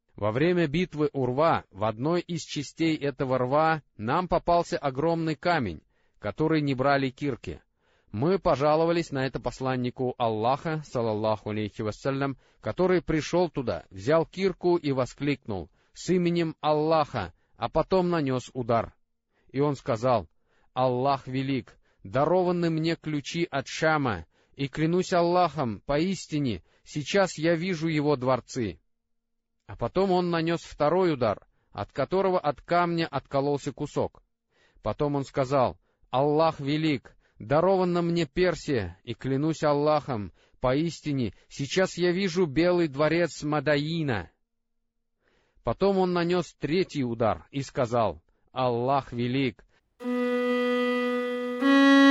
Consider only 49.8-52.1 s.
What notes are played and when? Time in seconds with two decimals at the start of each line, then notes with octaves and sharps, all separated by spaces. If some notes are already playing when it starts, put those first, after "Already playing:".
50.04 B3
51.62 C#4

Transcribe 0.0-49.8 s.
«Во время битвы Урва в одной из частей этого рва нам попался огромный камень, который не брали кирки. Мы пожаловались на это посланнику Аллаха, салаллаху алейхи вассалям, который пришел туда, взял кирку и воскликнул «С именем Аллаха», а потом нанес удар. И он сказал «Аллах велик, дарованы мне ключи от Шама, и клянусь Аллахом, поистине, сейчас я вижу его дворцы. А потом он нанес второй удар, от которого от камня откололся кусок. Потом он сказал, «Аллах велик, дарована мне Персия, и клянусь Аллахом, поистине, сейчас я вижу белый дворец Мадаина». Потом он нанес третий удар и сказал, «Аллах велик,